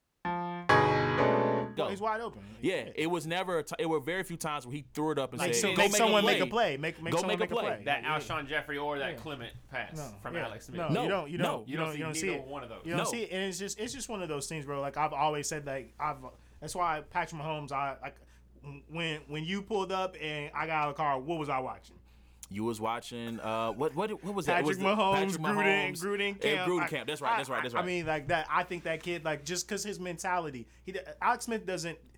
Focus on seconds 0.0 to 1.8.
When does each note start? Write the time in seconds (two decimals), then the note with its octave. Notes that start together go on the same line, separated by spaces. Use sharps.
0.25 F3
0.69 G1 B2 D#4 G#4 C#6 G#6
1.17 B2 G#3 A3 B3 C#4 D4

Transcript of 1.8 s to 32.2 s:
go. he's wide open. Yeah, it was never. A t- it were very few times where he threw it up and Like, said, so "Go make make someone a play. make a play. Make- make Go someone make a play." play. That Yeah. Alshon Jeffery or that Yeah. Clement pass No, from yeah. Alex Smith. No, No, you don't. You don't. You You don't don't. see You don't see it. one of those. You don't No. see it, and it's just it's just one of those things, bro. Like I've always said, like I've. That's why Patrick Mahomes. I like when when you pulled up and I got out of the car. What was I watching? You was watching uh what what what was that? It Patrick was the- Mahomes, Patrick Gruden, Mahomes, Gruden and camp. Gruden I- camp. That's right. That's right. I- That's I, right. I mean, like that. I think that kid, like, just because his mentality, he Alex Smith doesn't